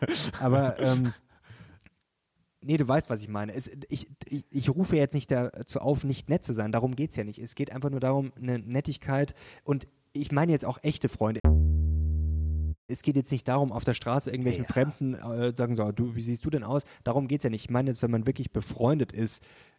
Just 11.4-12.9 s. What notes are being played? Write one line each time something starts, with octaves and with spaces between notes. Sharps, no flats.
D#2